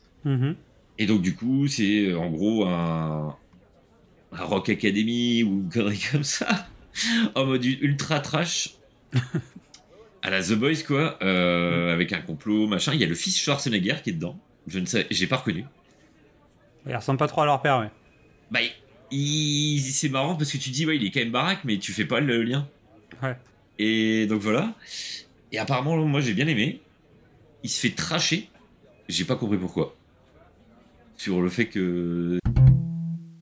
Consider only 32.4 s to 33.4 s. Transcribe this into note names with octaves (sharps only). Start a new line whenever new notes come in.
A#2
C3
E3